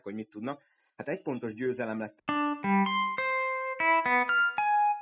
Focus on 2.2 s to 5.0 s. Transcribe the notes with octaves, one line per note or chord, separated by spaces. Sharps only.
D4
G3
C6
C5
E4
B3
F6
G#5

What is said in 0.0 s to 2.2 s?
hogy mit tudnak. Hát egy pontos győzelem lett